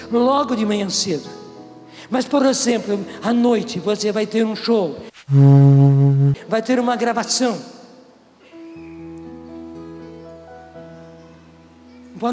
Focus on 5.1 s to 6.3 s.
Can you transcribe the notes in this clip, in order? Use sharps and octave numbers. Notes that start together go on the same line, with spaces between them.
C#3